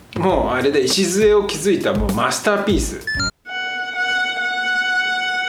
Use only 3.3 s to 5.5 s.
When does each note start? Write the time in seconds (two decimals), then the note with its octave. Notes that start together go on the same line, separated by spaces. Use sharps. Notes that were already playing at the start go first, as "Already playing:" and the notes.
3.48 F#5
3.95 F#5
4.41 F#5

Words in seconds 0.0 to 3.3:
もうあれで礎を築いたもうマスターピース、